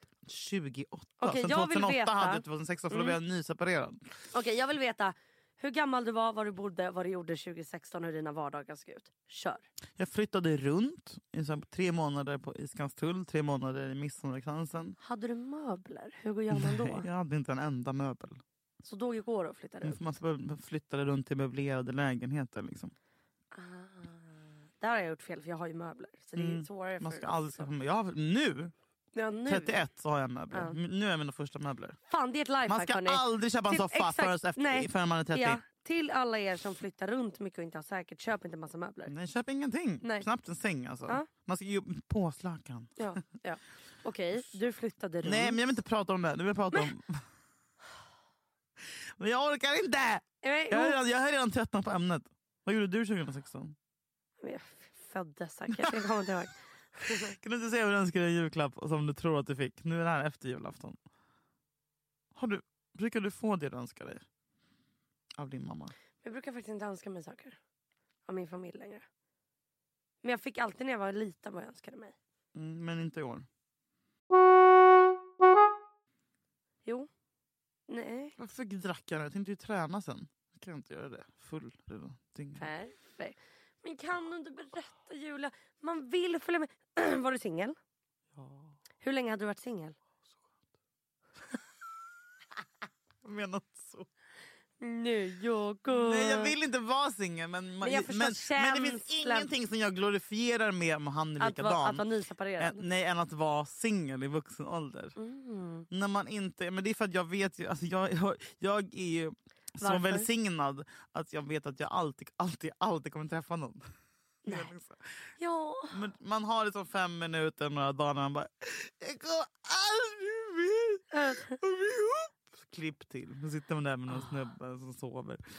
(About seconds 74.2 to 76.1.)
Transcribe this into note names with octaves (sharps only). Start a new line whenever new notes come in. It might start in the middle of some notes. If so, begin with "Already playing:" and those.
F#4
F#4
G#4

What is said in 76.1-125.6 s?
Jo. Nej. Varför drack jag nu? Jag tänkte ju träna sen. Jag kan inte göra det. Full redan. Perfekt. Men kan du inte berätta Julia? Man vill följa med. var du singel? Ja, Hur länge hade du varit singel? jag menar inte så. Nu jag går. Nej jag vill inte vara singel men, förstår men, men det finns ingenting som jag glorifierar mer om han är att, likadan. vara, att vara nyseparerad. än, nej, än att vara singel i vuxen ålder. Mm. När man inte, men det är för att jag vet ju, alltså jag, jag, jag är ju så välsignad att jag vet att jag alltid, alltid, alltid kommer träffa någon. Är liksom- Ja. Men man har liksom fem minuter några dagar när man bara Jag kommer aldrig mer vara ihop. Klipp till. Så sitter man där med någon snubbe som sover.